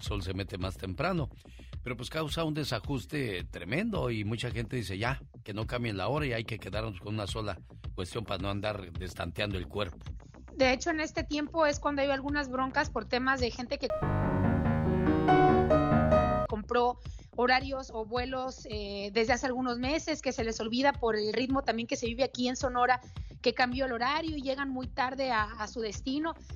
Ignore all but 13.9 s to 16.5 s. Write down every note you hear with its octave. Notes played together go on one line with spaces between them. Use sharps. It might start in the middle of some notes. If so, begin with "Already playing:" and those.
Already playing: D#5
G1
F#2
D#2
D#2
F#3
D#3
D3 F#4 F#5
D#2
D3 D#5
D#2
C2 D#5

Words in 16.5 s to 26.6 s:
compró horarios o vuelos eh, desde hace algunos meses, que se les olvida por el ritmo también que se vive aquí en Sonora, que cambió el horario y llegan muy tarde a, a su destino.